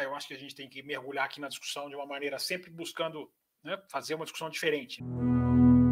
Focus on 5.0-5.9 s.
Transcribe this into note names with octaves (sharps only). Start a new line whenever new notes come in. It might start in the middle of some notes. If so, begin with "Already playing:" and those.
Already playing: E2 B2
B3